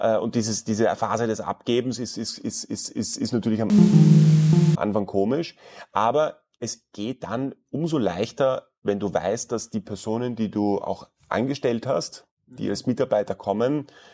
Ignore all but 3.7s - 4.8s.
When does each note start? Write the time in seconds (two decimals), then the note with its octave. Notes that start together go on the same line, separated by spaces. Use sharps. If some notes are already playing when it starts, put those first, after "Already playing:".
Already playing: G#3
3.78 F3
3.93 D#3
4.53 F3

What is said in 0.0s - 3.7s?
Äh, und dieses, diese Phase des Abgebens ist, ist, ist, ist, ist, ist natürlich am